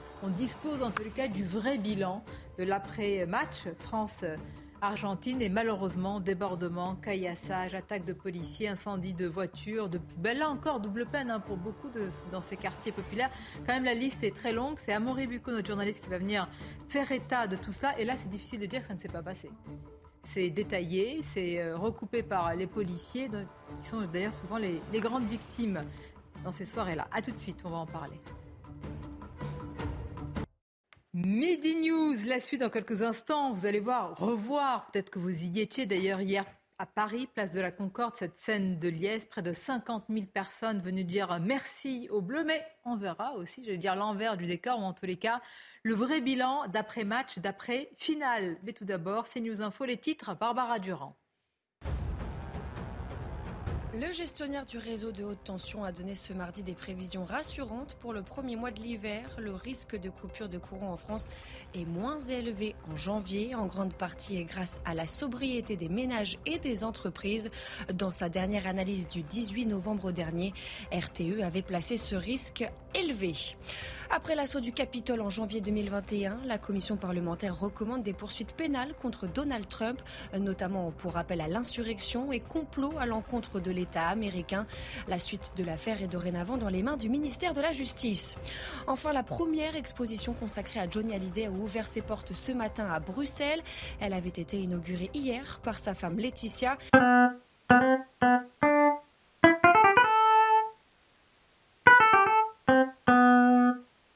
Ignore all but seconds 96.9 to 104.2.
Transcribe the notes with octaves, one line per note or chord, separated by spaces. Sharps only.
C4
B3
B3
C4
B3
D4
E4
F4
A4
G4
B4
A4
B4
A4
G4
A4
C4
B3